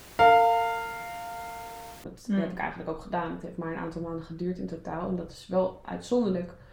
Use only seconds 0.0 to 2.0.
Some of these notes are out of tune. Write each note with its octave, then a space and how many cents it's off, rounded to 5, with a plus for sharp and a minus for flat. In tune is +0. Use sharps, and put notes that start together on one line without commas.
A#4 -40 F5 -5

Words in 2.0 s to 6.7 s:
Dat Mm. heb ik eigenlijk ook gedaan. Het heeft maar een aantal maanden geduurd in totaal en dat is wel uitzonderlijk.